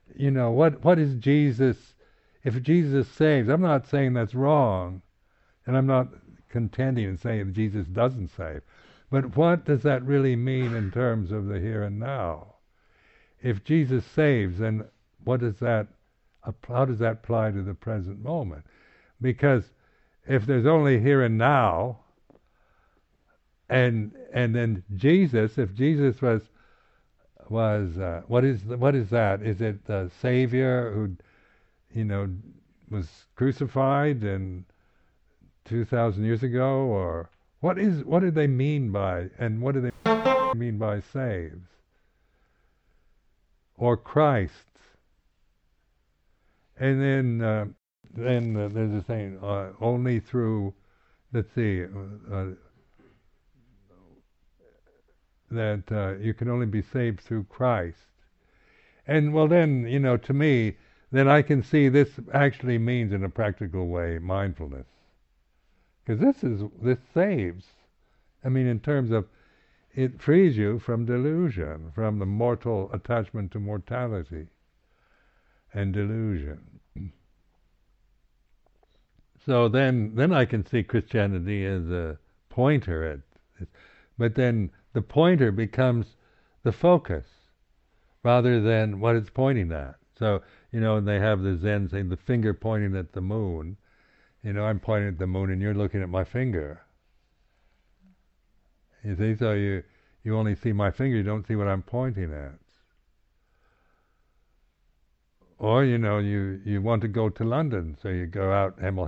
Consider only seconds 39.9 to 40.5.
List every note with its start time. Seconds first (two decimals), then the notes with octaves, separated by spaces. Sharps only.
40.06 A3
40.25 C4